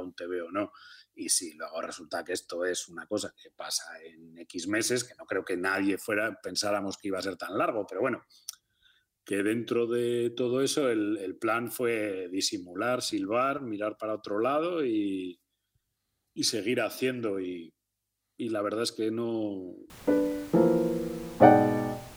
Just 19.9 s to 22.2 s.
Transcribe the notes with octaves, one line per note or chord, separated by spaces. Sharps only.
D4 B4
E3 F3 A#3
G#2 B2 D5 F#5 G5